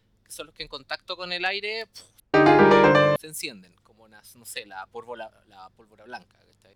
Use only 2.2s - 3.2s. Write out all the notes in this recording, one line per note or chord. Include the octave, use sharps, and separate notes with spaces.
D3 D#4 G4
F4 G#4
G3 G4 A#4
A#4 D5
D3 C5
D5